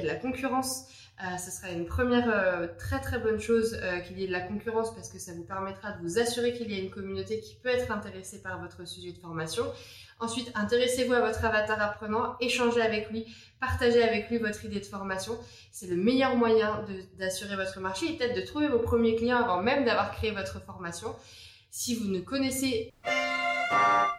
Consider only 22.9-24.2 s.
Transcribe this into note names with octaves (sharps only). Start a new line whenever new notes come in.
C4 D5 F5
G2 A#2 C#3 D6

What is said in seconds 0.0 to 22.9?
de la concurrence, euh, ce sera une première euh, très très bonne chose euh, qu'il y ait de la concurrence parce que ça vous permettra de vous assurer qu'il y a une communauté qui peut être intéressée par votre sujet de formation. Ensuite, intéressez-vous à votre avatar apprenant, échangez avec lui, partagez avec lui votre idée de formation. C'est le meilleur moyen d'assurer votre marché et peut-être de trouver vos premiers clients avant même d'avoir créé votre formation. Si vous ne connaissez